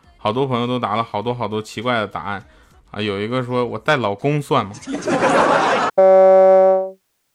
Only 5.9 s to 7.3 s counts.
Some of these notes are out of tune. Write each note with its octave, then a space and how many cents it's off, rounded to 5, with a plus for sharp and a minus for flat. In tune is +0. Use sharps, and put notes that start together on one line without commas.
F#3 +40